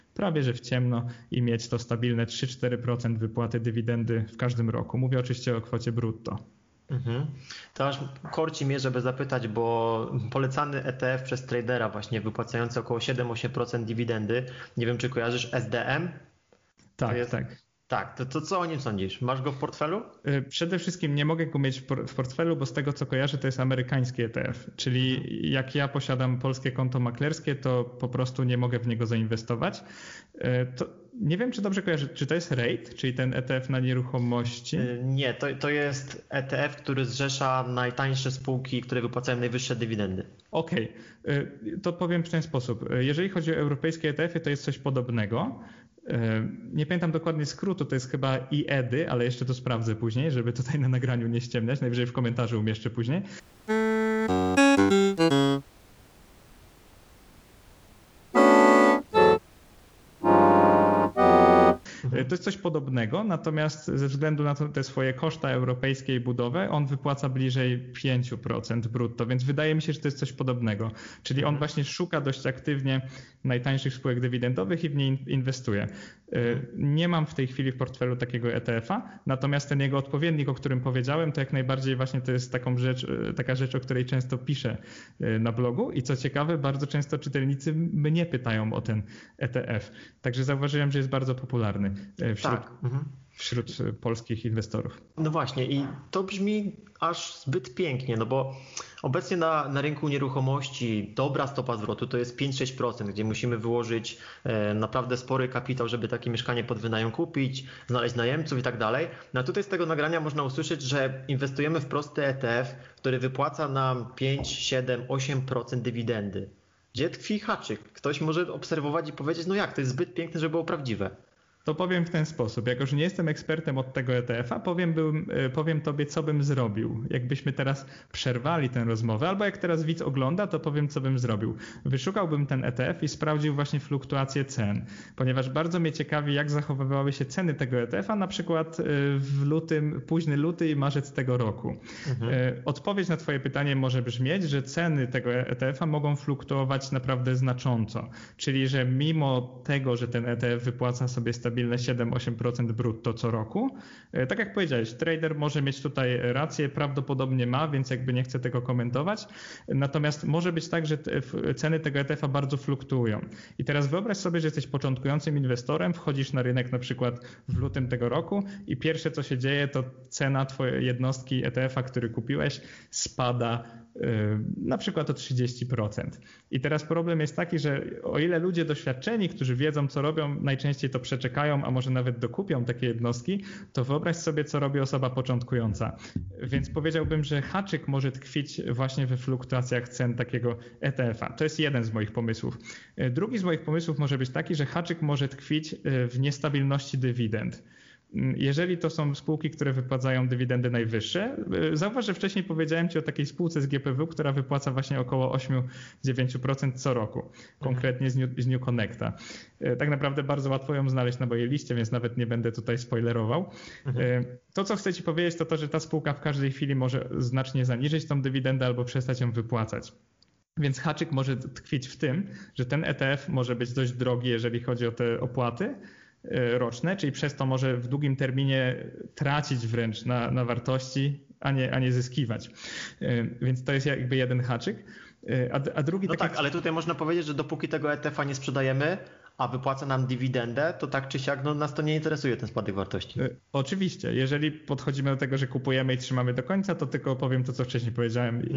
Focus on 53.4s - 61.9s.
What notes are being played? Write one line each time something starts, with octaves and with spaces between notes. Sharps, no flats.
A3
F#2
C#4
G2
G3
E3
C#3
A3 B3 C#4 D4 F#4
E2 G#2 F#3 A4
G2 F3 G#3 C#4 D#4 F4
F2 F#3 B3 G4 D#5 F#5